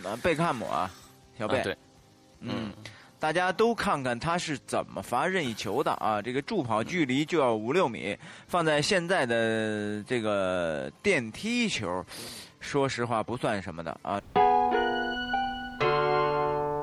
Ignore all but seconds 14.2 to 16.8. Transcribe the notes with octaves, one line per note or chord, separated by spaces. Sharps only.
B3 G#4 G#5
F4 G#4 A#4 F#6
G5
D3 F#4 C6 F6